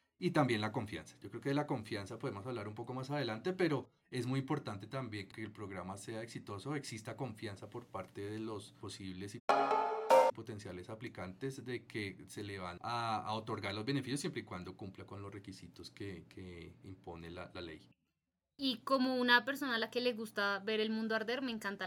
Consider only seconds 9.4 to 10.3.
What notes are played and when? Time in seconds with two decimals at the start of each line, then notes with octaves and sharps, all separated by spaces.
9.49 C#3 G#4
9.71 A4
10.10 D3 D4 C5 A#5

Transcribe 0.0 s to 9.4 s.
y también la confianza. Yo creo que de la confianza podemos hablar un poco más adelante, pero es muy importante también que el programa sea exitoso, exista confianza por parte de los posibles y